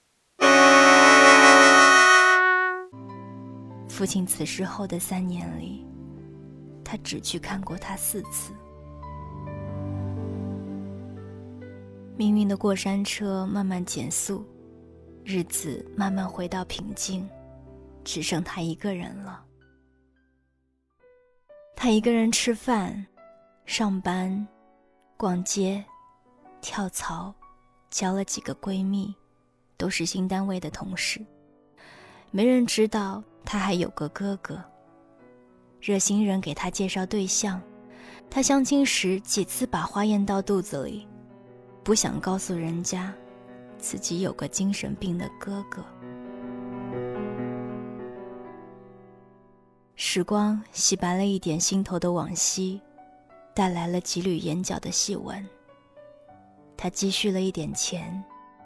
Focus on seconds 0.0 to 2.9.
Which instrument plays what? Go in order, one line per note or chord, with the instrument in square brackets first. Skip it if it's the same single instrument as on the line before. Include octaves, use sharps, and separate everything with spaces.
[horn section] D3 C#4 [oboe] F#4 [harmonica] D#5 E5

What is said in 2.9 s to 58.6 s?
父亲辞世后的三年里，他只去看过他四次。命运的过山车慢慢减速，日子慢慢回到平静，只剩他一个人了。他一个人吃饭、上班、逛街、跳槽，交了几个闺蜜，都是新单位的同事。没人知道他还有个哥哥。热心人给他介绍对象，他相亲时几次把花咽到肚子里。不想告诉人家，自己有个精神病的哥哥。时光洗白了一点心头的往昔，带来了几缕眼角的细纹。他积蓄了一点钱，